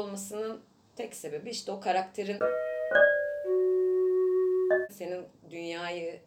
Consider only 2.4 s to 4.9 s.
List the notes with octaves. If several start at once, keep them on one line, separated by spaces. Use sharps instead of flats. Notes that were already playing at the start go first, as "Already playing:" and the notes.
B4 D#5
C5 D5
F#4
D#5